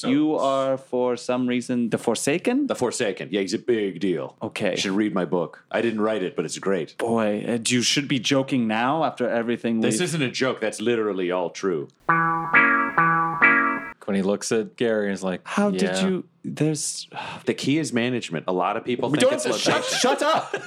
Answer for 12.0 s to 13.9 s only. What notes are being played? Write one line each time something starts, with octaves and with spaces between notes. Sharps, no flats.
E3
A#3 C#4 E4
E3
A#3 C#4 E4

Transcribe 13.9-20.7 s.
When he looks at Gary and is like, How did you. There's. The key is management. A lot of people We think don't it's have to shut, shut up.